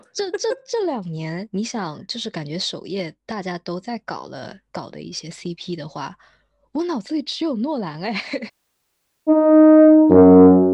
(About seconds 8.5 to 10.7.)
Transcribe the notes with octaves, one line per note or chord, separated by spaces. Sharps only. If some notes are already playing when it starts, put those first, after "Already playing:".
D#4
F#2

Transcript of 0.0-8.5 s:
这这这两年，你想，就是感觉首页大家都在搞了搞的一些 CP 的话。我脑子里只有诺兰哎，